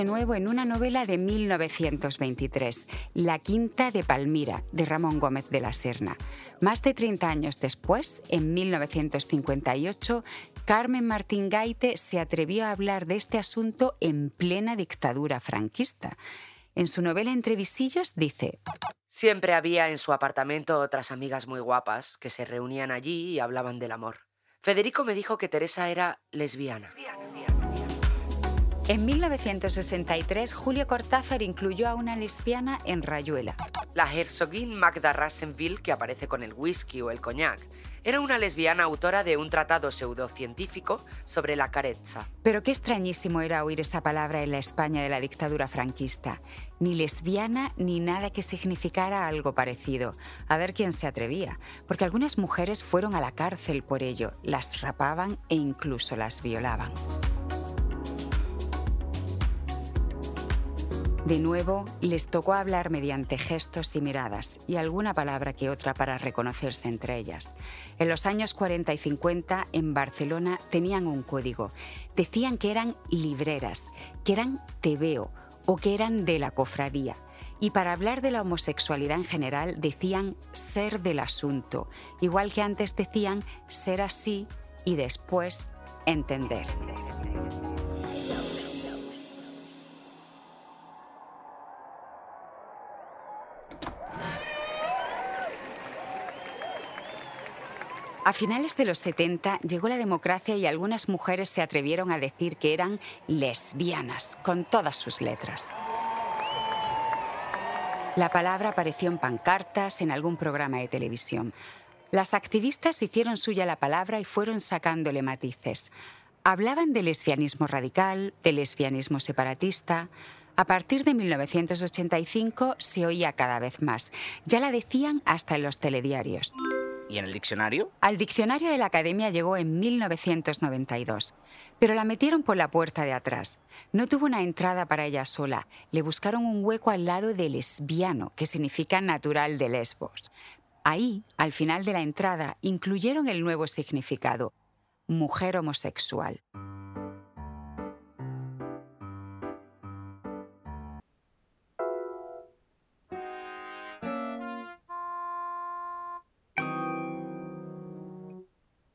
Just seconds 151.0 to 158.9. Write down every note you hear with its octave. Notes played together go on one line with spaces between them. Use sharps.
F4 F#4 G#4 B4 E5 F5
G#3 C4 D#4 F#4
A#3 C#4 D4 E5
F4
F4
D#3 E3 F#3 C4 G5 C#6 D#6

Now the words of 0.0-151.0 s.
nuevo en una novela de 1923, La Quinta de Palmira, de Ramón Gómez de la Serna. Más de 30 años después, en 1958, Carmen Martín Gaite se atrevió a hablar de este asunto en plena dictadura franquista. En su novela Entre visillos dice, Siempre había en su apartamento otras amigas muy guapas que se reunían allí y hablaban del amor. Federico me dijo que Teresa era lesbiana. En 1963, Julio Cortázar incluyó a una lesbiana en Rayuela. La herzoguín Magda Rasenville, que aparece con el whisky o el coñac, era una lesbiana autora de un tratado pseudocientífico sobre la carezza. Pero qué extrañísimo era oír esa palabra en la España de la dictadura franquista. Ni lesbiana ni nada que significara algo parecido. A ver quién se atrevía, porque algunas mujeres fueron a la cárcel por ello, las rapaban e incluso las violaban. De nuevo, les tocó hablar mediante gestos y miradas y alguna palabra que otra para reconocerse entre ellas. En los años 40 y 50, en Barcelona, tenían un código. Decían que eran libreras, que eran tebeo o que eran de la cofradía. Y para hablar de la homosexualidad en general, decían ser del asunto, igual que antes decían ser así y después entender. A finales de los 70 llegó la democracia y algunas mujeres se atrevieron a decir que eran lesbianas, con todas sus letras. La palabra apareció en pancartas, en algún programa de televisión. Las activistas hicieron suya la palabra y fueron sacándole matices. Hablaban de lesbianismo radical, de lesbianismo separatista. A partir de 1985 se oía cada vez más. Ya la decían hasta en los telediarios. ¿Y en el diccionario? Al diccionario de la Academia llegó en 1992, pero la metieron por la puerta de atrás. No tuvo una entrada para ella sola. Le buscaron un hueco al lado de lesbiano, que significa natural de Lesbos. Ahí, al final de la entrada, incluyeron el nuevo significado, mujer homosexual.